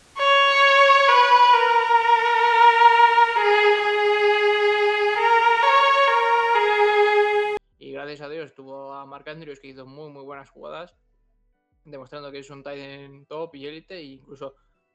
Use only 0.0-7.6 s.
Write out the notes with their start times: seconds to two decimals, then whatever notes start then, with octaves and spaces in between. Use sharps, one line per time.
0.18 C#5
1.08 B4
1.53 A#4
3.36 G#4
3.81 G#4
5.17 A#4
5.63 C#5
6.08 A#4
6.54 G#4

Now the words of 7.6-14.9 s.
y gracias a Dios tuvo a Mark Andrews que hizo muy muy buenas jugadas demostrando que es un tight end top y élite e incluso